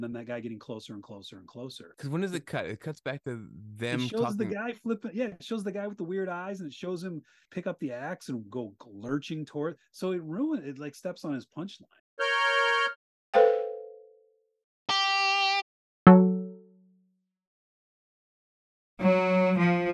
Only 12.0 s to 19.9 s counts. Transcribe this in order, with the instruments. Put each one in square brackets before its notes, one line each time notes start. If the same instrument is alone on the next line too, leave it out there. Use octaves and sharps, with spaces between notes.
[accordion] A#4 C#5 F6 G6
[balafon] A4 B4 C5 F5 G5
[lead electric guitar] G4
[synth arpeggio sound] F#3 A4
[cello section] F#3
F3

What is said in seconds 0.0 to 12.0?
then that guy getting closer and closer and closer. Because when does it cut? It cuts back to them it shows talking the guy flipping yeah it shows the guy with the weird eyes and it shows him pick up the axe and go lurching toward so it ruined it like steps on his punchline.